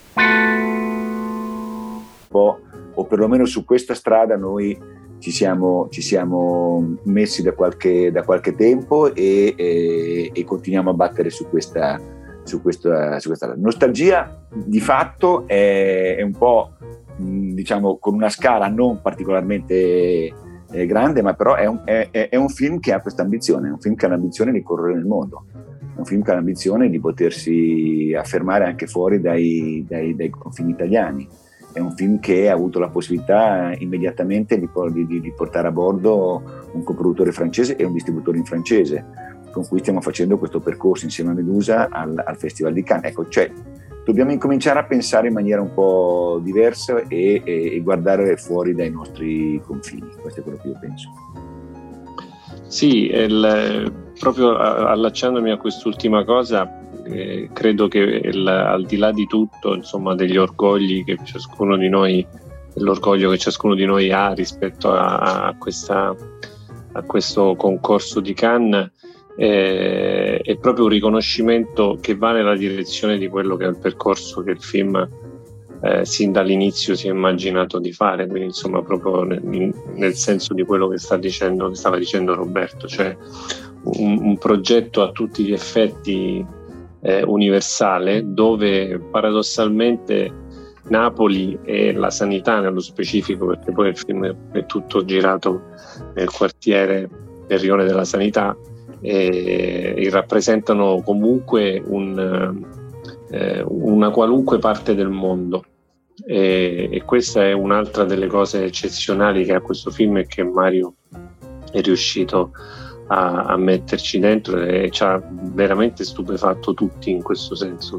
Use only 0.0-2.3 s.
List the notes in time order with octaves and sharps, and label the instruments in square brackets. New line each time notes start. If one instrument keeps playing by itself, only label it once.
[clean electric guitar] A3 B3 F4 F#4 A4